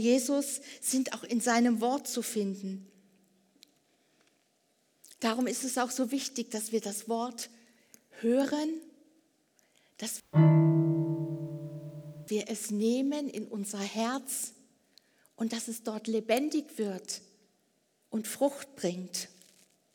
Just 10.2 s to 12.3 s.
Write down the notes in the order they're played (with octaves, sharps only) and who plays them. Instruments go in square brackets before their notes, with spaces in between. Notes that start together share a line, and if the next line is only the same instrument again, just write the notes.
[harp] D3 D#3 D4 E4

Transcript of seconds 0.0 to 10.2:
Jesus sind auch in seinem Wort zu finden. Darum ist es auch so wichtig, dass wir das Wort hören, dass